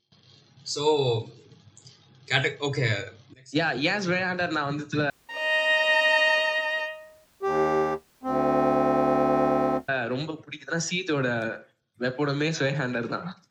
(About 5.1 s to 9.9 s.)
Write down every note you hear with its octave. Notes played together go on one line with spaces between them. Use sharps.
D#5 A#5
D#2 G4
D2 C4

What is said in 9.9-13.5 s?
ரொம்ப பிடிக்குதுன்னா சீத்தோட வெப்போடமே ஜொயஹாண்டர் தான்.